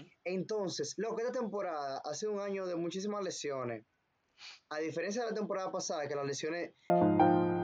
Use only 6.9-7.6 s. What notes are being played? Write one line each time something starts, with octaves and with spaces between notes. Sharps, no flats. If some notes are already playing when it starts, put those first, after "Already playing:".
Already playing: F3 D#5 F5
G#2
F3 F5 G5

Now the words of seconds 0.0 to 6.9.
Entonces, lo que esta temporada ha sido un año de muchísimas lesiones. A diferencia de la temporada pasada, que las lesiones